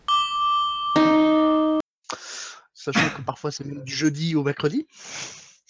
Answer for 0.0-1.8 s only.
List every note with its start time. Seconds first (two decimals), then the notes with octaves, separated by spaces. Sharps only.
0.08 D6 G7
0.96 D#4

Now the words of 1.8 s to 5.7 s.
Sachant que parfois, c'est même du jeudi au mercredi.